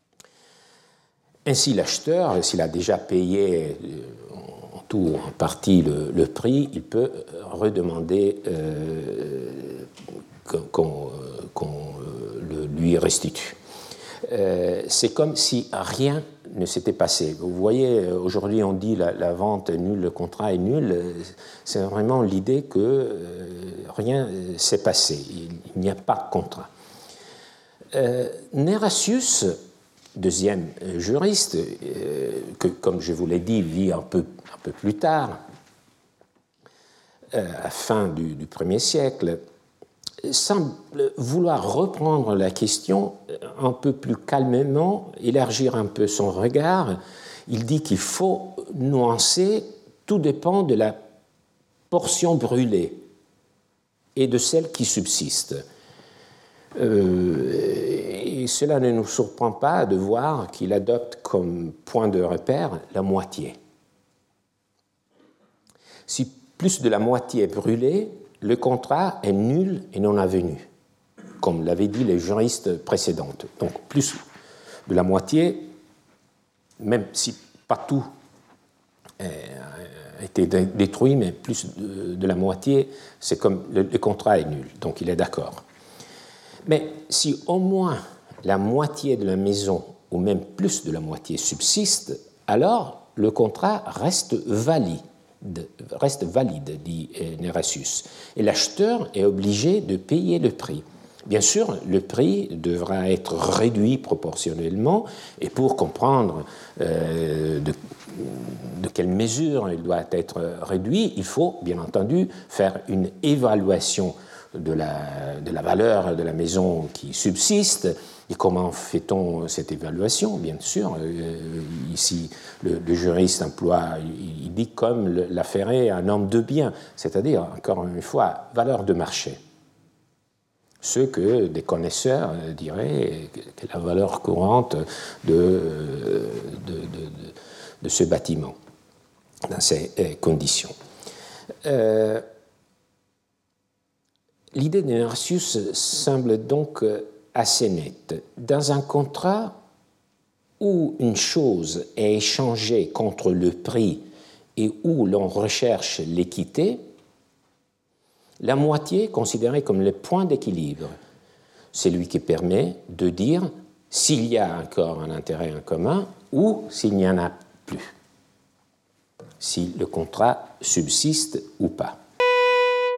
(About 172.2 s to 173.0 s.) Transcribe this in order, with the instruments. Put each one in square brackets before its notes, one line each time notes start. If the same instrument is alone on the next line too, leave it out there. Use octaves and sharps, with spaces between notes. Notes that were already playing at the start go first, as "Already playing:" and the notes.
Already playing: [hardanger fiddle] B4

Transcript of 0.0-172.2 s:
Ainsi, l'acheteur, s'il a déjà payé euh, en tout en partie le, prix, il peut redemander euh, qu'on le lui restitue. Euh, c'est comme si rien ne s'était passé. Vous voyez, aujourd'hui on dit la, la, vente est nulle, le contrat est nul. C'est vraiment l'idée que rien s'est passé. Il, n'y a pas de contrat. Nerasius deuxième euh, juriste, euh, que, comme je vous l'ai dit, vit un peu, plus tard, euh, à la fin du, du premier siècle, semble vouloir reprendre la question un peu plus calmement, élargir un peu son regard. Il dit qu'il faut nuancer, tout dépend de la portion brûlée et de celle qui subsiste. Et cela ne nous surprend pas de voir qu'il adopte comme point de repère la moitié. Si plus de la moitié est brûlée, le contrat est nul et non avenu, comme l'avaient dit les juristes précédentes. Donc plus de la moitié, même si pas tout a été détruit, mais plus de, la moitié, c'est comme le contrat est nul, donc il est d'accord. Mais si au moins la moitié de la maison ou même plus de la moitié subsiste, alors le contrat reste valide, reste valide dit euh, Nerasius. Et l'acheteur est obligé de payer le prix. Bien sûr, le prix devra être réduit proportionnellement, et pour comprendre euh, de, quelle mesure il doit être réduit, il faut bien entendu faire une évaluation de la valeur de la maison qui subsiste, et comment fait-on cette évaluation Bien sûr, euh, ici, le, juriste emploie, il, dit comme l'affaire est un homme de bien, c'est-à-dire, encore une fois, valeur de marché. Ce que des connaisseurs diraient que la valeur courante de, de, ce bâtiment dans ces euh, conditions. Euh, l'idée de Narcius semble donc assez nette. Dans un contrat où une chose est échangée contre le prix et où l'on recherche l'équité, la moitié est considérée comme le point d'équilibre. C'est lui qui permet de dire s'il y a encore un intérêt en commun ou s'il n'y en a plus, si le contrat subsiste ou pas.